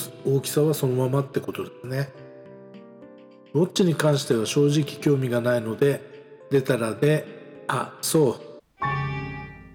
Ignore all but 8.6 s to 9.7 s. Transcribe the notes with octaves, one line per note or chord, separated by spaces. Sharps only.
G#1 F2 C#3 G4 G#5 C#6 A6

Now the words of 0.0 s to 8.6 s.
大きさはそのままってことですね。ウォッチに関しては正直興味がないので出たらであそう